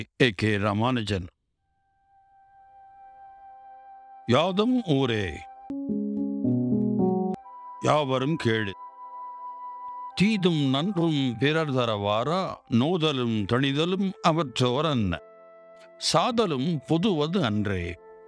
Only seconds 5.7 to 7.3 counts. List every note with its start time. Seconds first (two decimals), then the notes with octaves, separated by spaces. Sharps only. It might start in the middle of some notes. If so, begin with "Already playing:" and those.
Already playing: C#4
5.89 G#3
6.17 C#4
6.44 B2
6.71 G#3
6.99 F#3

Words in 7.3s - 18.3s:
யாவரும் கேடு தீதும் நன்றும் பிறர் தரவாரா நோதலும் தணிதலும் அவற்றோரன்ன சாதலும் பொதுவது அன்றே